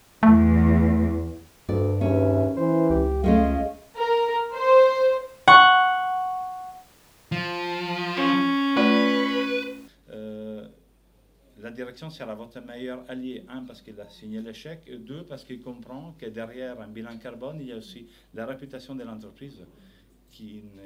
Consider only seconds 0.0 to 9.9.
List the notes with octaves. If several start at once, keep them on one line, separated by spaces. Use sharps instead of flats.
E2 A3
D2 G2 D5
D#2 C#4 G#4 B4 E5
E3 C5
C#2 G4
G#3 A3 C#4 F4 D#5 F5
A#4
C5
F#5 C#6
F3
C#4
A3 F4 B4 D5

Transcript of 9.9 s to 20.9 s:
euh, la direction sera votre meilleur allié. Un, parce qu'il a signé l'échec, deux, parce qu'il comprend que derrière un bilan carbone, il y a aussi la réputation de l'entreprise qui